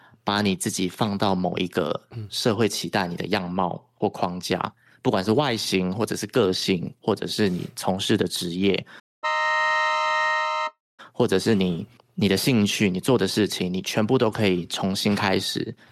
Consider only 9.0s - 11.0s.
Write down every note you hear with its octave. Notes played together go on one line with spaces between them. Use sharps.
D#5 A#5 C6 E6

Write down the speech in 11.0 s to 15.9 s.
或者是你你的兴趣，你做的事情，你全部都可以重新开始